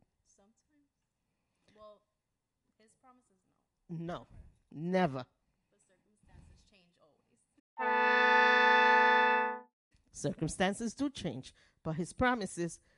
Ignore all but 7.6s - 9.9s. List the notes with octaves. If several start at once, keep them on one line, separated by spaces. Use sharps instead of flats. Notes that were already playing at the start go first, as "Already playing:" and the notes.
A3 B3 A5